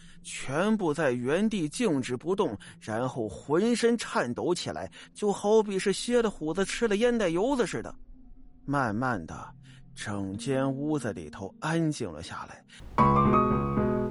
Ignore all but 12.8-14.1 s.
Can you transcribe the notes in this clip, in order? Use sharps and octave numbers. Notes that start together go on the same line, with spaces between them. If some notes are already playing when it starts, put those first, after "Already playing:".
C#2 B5 C#6
C6 D6
B2 G#3
C#6 D#6
C#2
B2 G#3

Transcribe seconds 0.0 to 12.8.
全部在原地静止不动，然后浑身颤抖起来，就好比是歇了虎子吃了烟袋油子似的。慢慢的，整间屋子里头安静了下来，